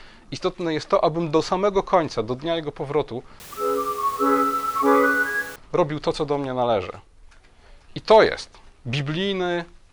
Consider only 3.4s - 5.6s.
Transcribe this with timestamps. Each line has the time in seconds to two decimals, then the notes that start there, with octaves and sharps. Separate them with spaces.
3.51 D6
3.55 C#4 G#4 B4 E6
3.76 D6
3.97 C#6
4.18 C#4 G#4 B4 E6
4.76 C#6
4.81 C#4 G#4 B4 D6
5.02 F#6
5.24 G#6